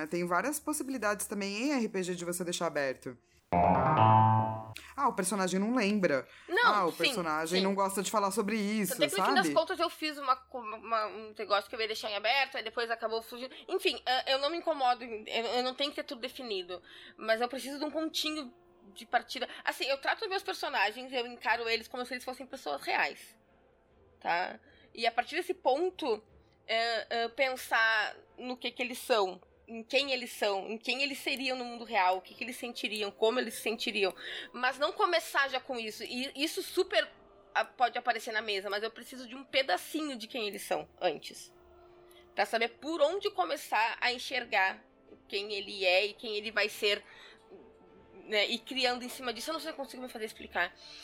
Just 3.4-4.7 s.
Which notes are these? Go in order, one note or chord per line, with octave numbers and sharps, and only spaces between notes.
F2
F#2
C3
D#3
A2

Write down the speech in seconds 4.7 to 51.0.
Ah, o personagem não lembra. Não, ah, o sim, personagem sim. não gosta de falar sobre isso, Tanto que no fim das sabe? contas eu fiz uma, uma- um negócio que eu ia deixar em aberto, aí depois acabou fugindo. Enfim, eh, eu não me incomodo, eu eu não tenho que ter tudo definido. Mas eu preciso de um pontinho de partida. Assim, eu trato meus personagens, eu encaro eles como se eles fossem pessoas reais. Tá? E a partir desse ponto, eh, pensar no que, que eles são. Em quem eles são, em quem eles seriam no mundo real, o que, que eles sentiriam, como eles se sentiriam. Mas não começar já com isso. E isso super pode aparecer na mesa, mas eu preciso de um pedacinho de quem eles são antes. Pra saber por onde começar a enxergar quem ele é e quem ele vai ser. Né, e criando em cima disso. Eu não sei se eu consigo me fazer explicar.